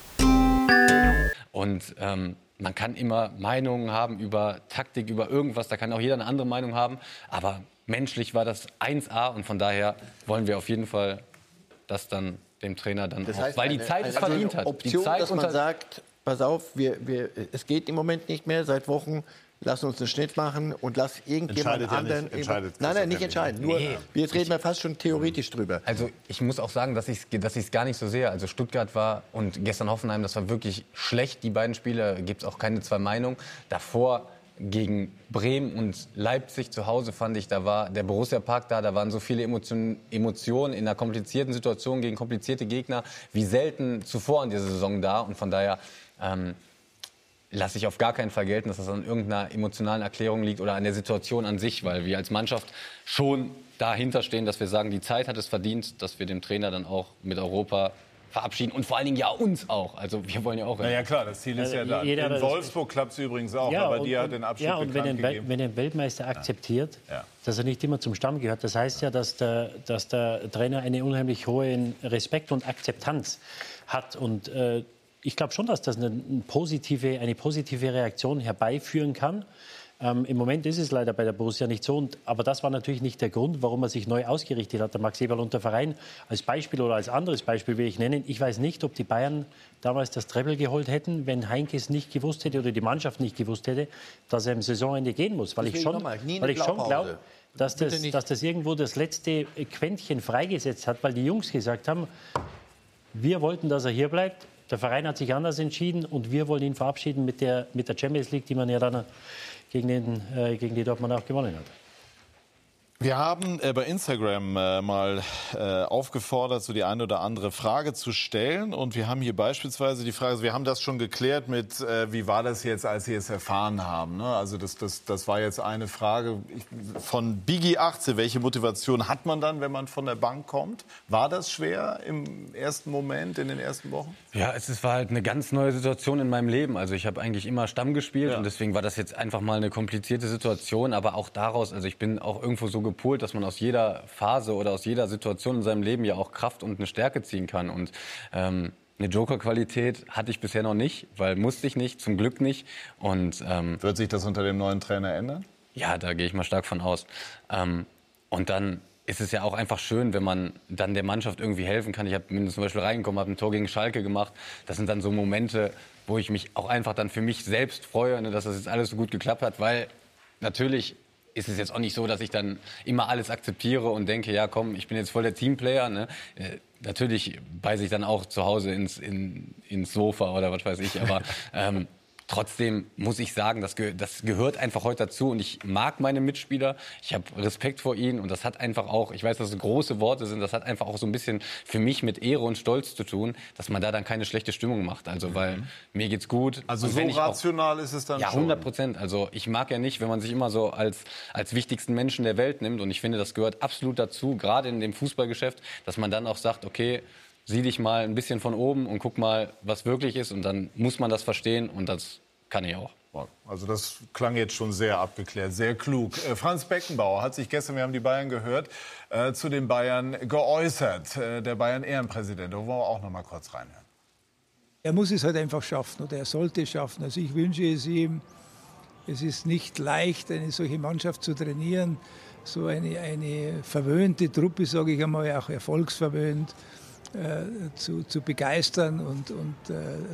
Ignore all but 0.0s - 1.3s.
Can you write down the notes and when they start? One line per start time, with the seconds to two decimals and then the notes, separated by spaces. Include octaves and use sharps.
0.19 E1 C4 G4 C5
0.69 B3 G4 G#6 A6
0.88 D3
1.03 G#1